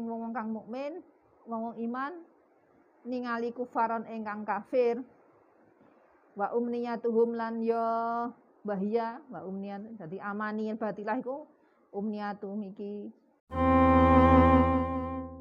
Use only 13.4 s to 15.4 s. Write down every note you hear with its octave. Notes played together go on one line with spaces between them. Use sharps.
E2 C4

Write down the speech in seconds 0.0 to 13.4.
ing wong kang mukmin wong iman ningali kufaron ingkang kafir. Wa umniyatuhum lan yo bahya wa umniyat dadi amani batilah iku. Umniyatu miki